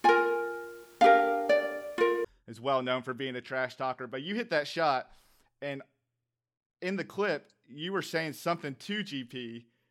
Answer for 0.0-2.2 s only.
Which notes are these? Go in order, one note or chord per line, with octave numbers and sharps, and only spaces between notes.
F4 A#4 G#5
D4 G4 A#4 F5
D5
F4 A#4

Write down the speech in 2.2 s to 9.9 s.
is well known for being a trash talker. But you hit that shot, and in the clip, you were saying something to GP,